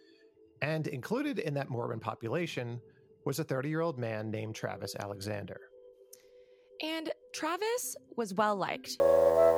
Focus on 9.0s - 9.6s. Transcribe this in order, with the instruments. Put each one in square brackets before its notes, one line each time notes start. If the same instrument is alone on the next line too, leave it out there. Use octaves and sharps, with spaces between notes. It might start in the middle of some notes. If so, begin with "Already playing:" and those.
Already playing: [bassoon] E2 [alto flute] C#5
[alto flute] E5